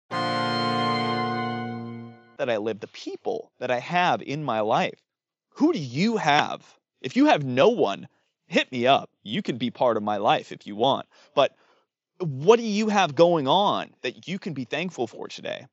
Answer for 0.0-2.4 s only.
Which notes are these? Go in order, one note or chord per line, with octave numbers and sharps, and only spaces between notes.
A#2 D3 F3 F#5 C6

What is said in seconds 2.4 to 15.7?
that I live, the people that I have in my life who do you have? If you have no one, hit me up. You can be part of my life if you want. But what do you have going on that you can be thankful for today?